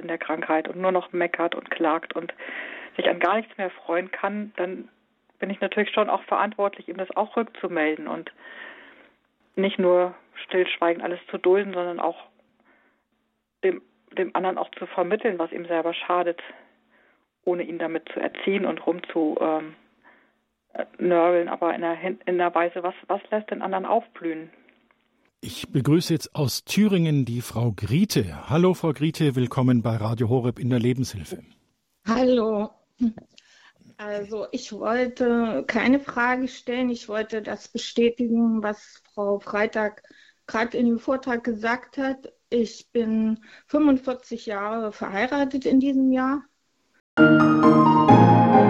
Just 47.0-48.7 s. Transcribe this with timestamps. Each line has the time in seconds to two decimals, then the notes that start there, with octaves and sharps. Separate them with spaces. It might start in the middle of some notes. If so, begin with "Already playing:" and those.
47.17 D#3 A#3 D#4 F6
47.40 D#6
47.63 D#3 A#3 D#4 C6
47.86 A#5
48.08 A#2 F3 G#3 C4 G#5
48.53 G#3 C4 G5